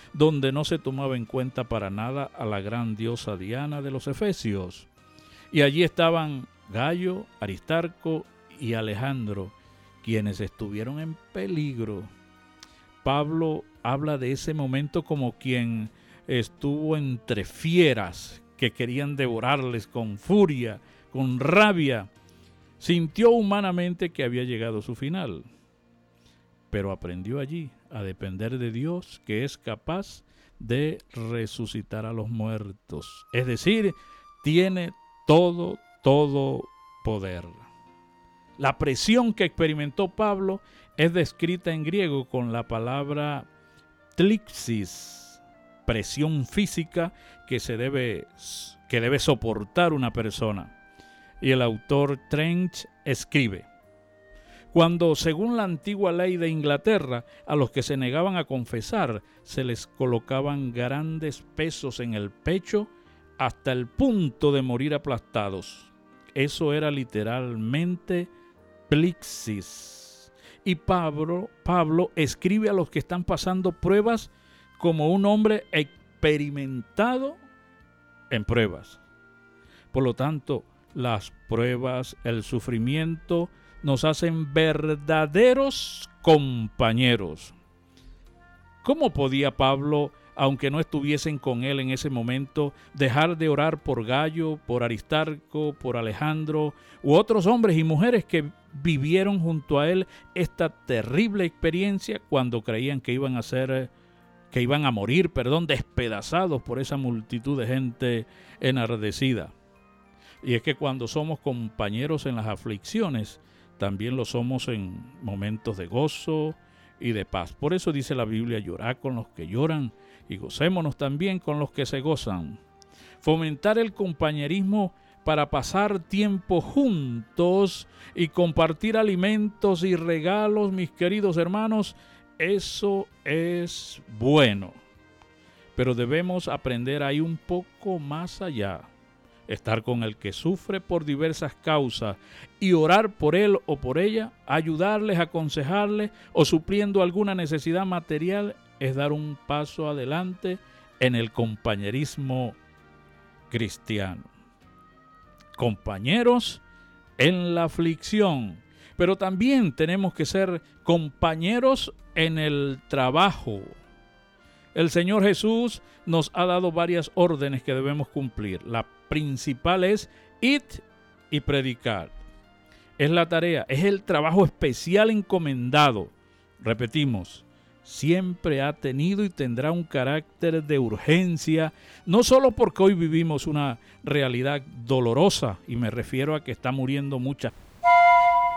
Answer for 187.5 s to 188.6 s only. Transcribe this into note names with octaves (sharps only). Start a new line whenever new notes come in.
F5 B5